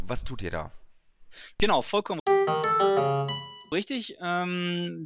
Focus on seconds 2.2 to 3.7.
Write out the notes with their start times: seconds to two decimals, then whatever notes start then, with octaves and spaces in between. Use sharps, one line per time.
2.27 G4
2.47 D#3
2.64 A4
2.80 G3
2.97 C#3
3.29 B5